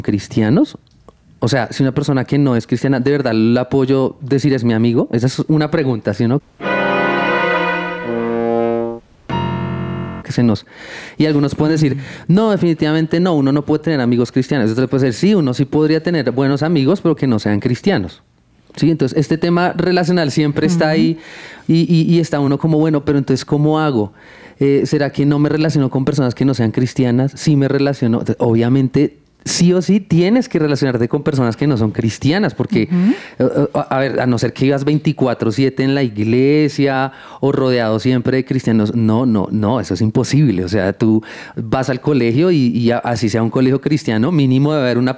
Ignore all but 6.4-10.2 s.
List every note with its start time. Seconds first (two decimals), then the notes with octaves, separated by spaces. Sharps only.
6.61 C#3 F3 G3 D#4 B4
8.05 A#2
9.30 F1 C3 F#3 F4 A#5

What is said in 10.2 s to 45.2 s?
Que se nos... Y algunos pueden decir, no, definitivamente no, uno no puede tener amigos cristianos. Entonces puede decir, sí, uno sí podría tener buenos amigos, pero que no sean cristianos. Sí, entonces este tema relacional siempre está ahí y, y- y está uno como, bueno, pero entonces, ¿cómo hago? Eh, ¿Será que no me relaciono con personas que no sean cristianas? Sí me relaciono. Obviamente, sí o sí tienes que relacionarte con personas que no son cristianas, porque, eh, eh, a ver, a no ser que vivas 24/7 en la iglesia o rodeado siempre de cristianos, no, no, no, eso es imposible. O sea, tú vas al colegio y, y a- así sea un colegio cristiano, mínimo debe haber una